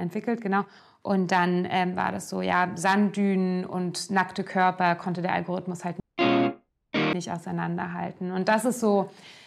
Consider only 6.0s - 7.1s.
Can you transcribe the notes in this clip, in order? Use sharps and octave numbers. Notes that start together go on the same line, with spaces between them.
B2 G#3 C#4 F4
D#3 G3 A#3 D#4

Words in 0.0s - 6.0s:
entwickelt, genau. Und dann ähm, war das so, ja, Sanddünen und nackte Körper konnte der Algorithmus halt